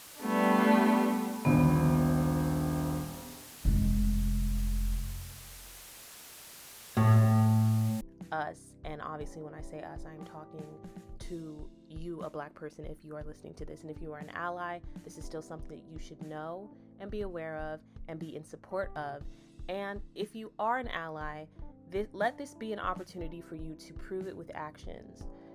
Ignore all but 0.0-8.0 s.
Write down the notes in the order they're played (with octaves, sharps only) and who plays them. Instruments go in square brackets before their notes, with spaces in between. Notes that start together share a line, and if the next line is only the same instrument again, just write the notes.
[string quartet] G3 A3 B3 D4
[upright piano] D#1 A#1 [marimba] B3
[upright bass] F1 G#3
[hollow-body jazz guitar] A2